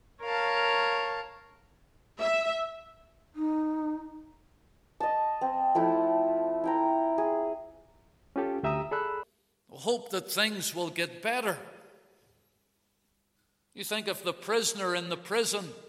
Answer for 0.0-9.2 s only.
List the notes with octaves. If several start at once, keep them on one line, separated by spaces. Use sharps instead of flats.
A#4 C#5 F5 A5
E5
D#4
D#5 A5
C4
F3 A3 E4 G5
E4 G5 A#5
G#4
C#4 F4 G4 A4
D2 G4 E5 A#5 D#6 E6
G#4 A4 D5 B5 E6 F#6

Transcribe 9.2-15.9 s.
hope that things will get better. You think of the prisoner in the prison